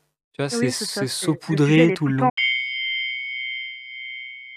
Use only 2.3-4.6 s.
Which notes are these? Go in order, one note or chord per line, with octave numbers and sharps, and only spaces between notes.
C7 C#7 F7 G7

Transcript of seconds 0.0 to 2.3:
Tu vois, c'est Oui, c'est saupoudré tout le long.